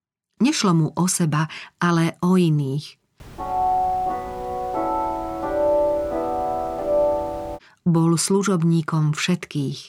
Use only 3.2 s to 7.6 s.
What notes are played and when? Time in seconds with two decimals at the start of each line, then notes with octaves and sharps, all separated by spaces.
3.38 F#3 C#4 F#4 A4
4.06 F#3 B3 F#4 B4
4.74 C#4 E4 A4
5.42 D4 G4 D5
6.11 B3 E4 B4 E5
6.78 G3 D4 A4 D5